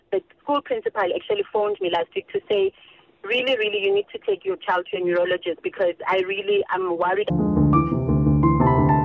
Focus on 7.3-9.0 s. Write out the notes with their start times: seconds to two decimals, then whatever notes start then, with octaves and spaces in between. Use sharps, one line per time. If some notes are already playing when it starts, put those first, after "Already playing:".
Already playing: D2 D3 F3
7.39 G#3
7.56 D2
7.73 E3 D6
7.91 C3
8.08 D2
8.26 D2
8.42 E3 C6
8.60 C3 A5
8.66 B5
8.78 D2
8.89 A5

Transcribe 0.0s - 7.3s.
the school principal actually phoned me last week to say really, really, you need to take your child to a neurologist because I really am worried